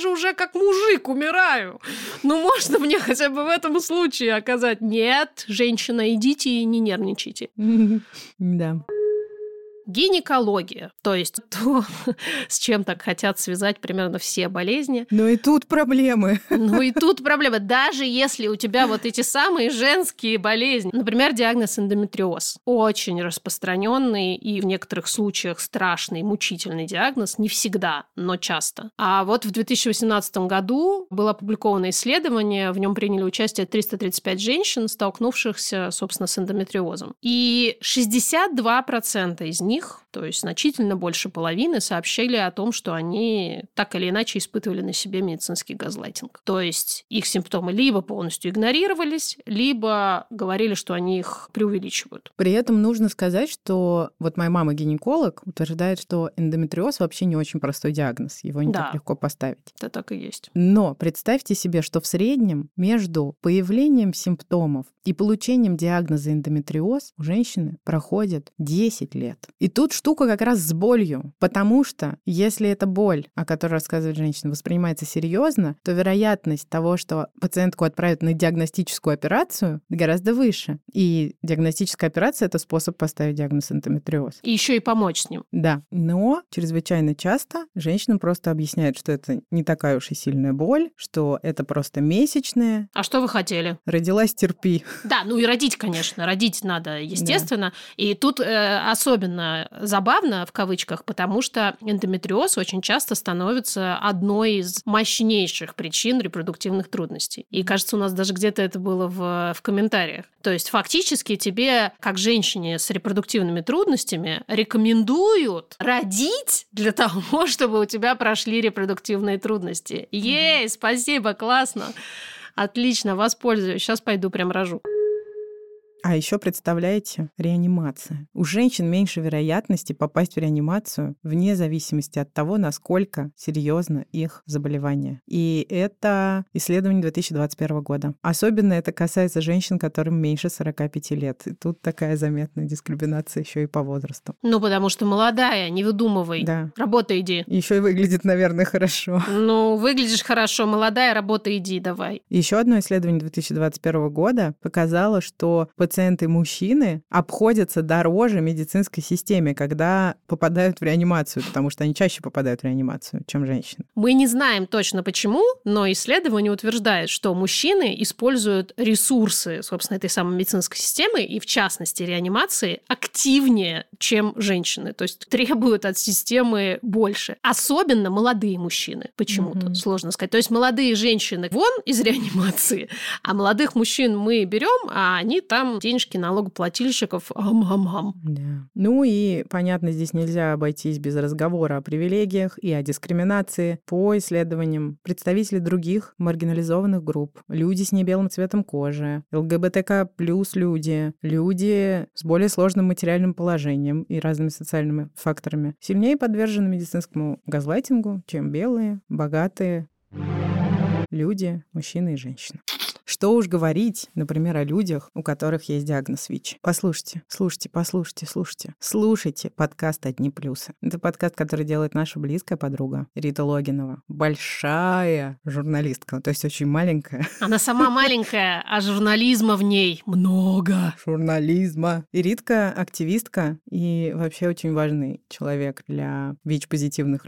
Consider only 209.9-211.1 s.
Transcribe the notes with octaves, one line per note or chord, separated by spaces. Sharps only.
G2 D3 F3
G#2 E3 G3